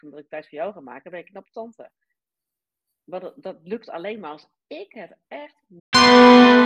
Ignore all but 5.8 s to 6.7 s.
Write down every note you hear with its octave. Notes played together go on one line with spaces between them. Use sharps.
A3 B3 G4 B4 C6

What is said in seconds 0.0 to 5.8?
en dat ik tijd voor jou ga maken, ben ik knap tante. Maar dat, dat lukt alleen maar als ik het echt